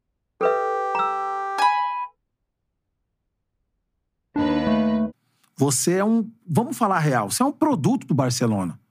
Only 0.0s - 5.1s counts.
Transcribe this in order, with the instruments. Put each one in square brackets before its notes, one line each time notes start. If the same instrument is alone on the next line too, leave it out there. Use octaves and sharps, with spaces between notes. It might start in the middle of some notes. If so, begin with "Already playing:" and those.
[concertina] G4 [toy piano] A4 B4 E5
[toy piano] A#5 E6
[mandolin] G#5 B5
[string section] D#2 B4 [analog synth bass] D4
[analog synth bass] A3